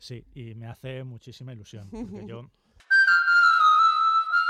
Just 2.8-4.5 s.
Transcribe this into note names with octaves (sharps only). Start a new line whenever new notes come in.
G6
F6
F6
E6
D#6
E6
F6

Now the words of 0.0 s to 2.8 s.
Sí, y me hace muchísima ilusión, porque yo